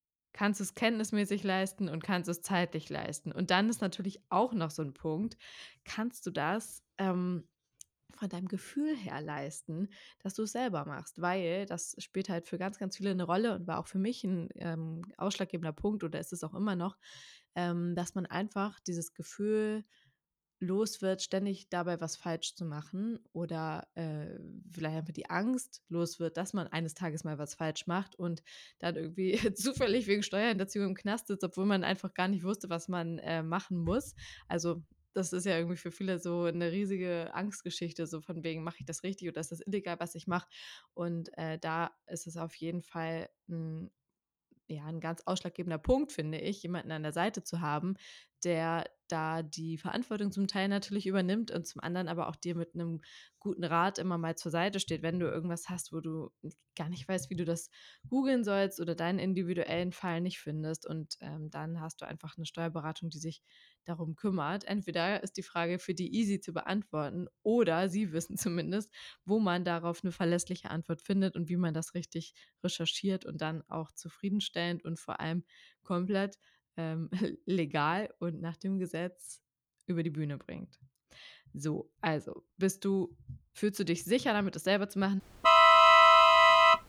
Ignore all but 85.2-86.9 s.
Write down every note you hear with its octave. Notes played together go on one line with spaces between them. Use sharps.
E5 B5 C6 D#6 E6